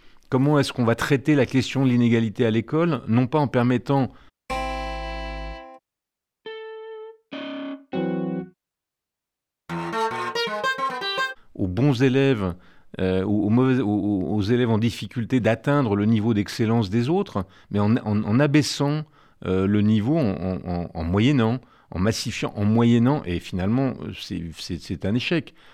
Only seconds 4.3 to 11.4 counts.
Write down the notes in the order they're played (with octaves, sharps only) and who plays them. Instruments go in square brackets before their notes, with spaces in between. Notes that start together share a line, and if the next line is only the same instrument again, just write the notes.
[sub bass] G#1 [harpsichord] C4 [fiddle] E4
[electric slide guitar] A4
C#4 D5 D#5
[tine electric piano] E3 F#3 C4 [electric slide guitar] F#4
[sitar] E2
A3
A#2
A#4
G#3
C5
C4
B3
G4
C5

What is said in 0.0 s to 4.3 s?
Comment est-ce qu'on va traiter la question de l'inégalité à l'école Non pas en permettant